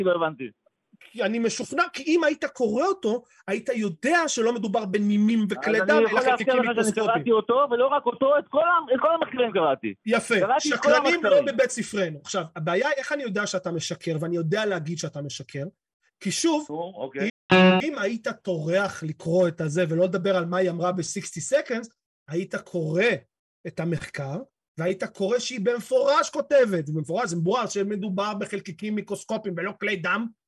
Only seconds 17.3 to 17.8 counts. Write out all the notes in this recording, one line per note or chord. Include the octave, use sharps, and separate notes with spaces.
F#3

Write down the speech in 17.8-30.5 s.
אם היית טורח לקרוא את הזה ולא לדבר על מה היא אמרה ב-60 seconds, היית קורא את המחקר, והיית קורא שהיא במפורש כותבת, במפורש זה מבואר שמדובר בחלקיקים מיקרוסקופיים ולא כלי דם,